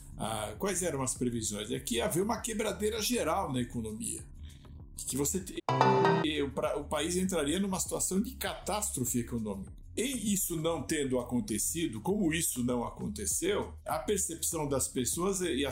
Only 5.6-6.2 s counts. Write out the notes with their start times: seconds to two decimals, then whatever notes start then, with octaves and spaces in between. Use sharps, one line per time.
5.69 C3 E4
5.81 D4
5.85 G3
6.01 E3 D#4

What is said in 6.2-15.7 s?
o, o país entraria numa situação de catástrofe econômica. E isso não tendo acontecido, como isso não aconteceu, a percepção das pessoas e a